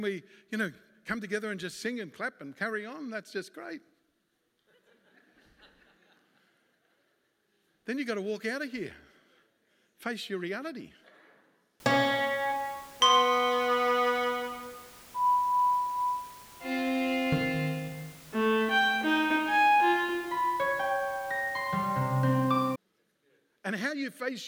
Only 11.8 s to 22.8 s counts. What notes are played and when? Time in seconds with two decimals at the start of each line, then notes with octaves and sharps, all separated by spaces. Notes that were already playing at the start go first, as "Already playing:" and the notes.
11.86 C#4
13.02 B3 C6
15.14 B5
16.62 C4 F4
17.32 D#3
18.33 A3
18.70 G5
19.04 D#4
19.48 G#5
19.82 F4
20.31 B5
20.60 C#5
20.79 G5
21.30 A#6
21.55 C6
21.73 G3
21.96 C3
22.23 C4
22.50 D6